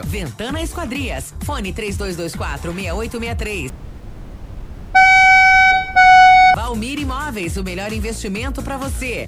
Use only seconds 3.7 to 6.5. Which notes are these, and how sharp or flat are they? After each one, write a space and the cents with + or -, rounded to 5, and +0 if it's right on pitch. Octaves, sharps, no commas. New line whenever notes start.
F#5 +40
F#5 +5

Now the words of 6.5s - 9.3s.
Valmir Imóveis. O melhor investimento para você.